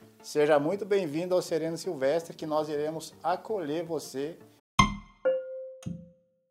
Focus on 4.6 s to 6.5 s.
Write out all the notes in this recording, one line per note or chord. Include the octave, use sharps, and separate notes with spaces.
C6
C5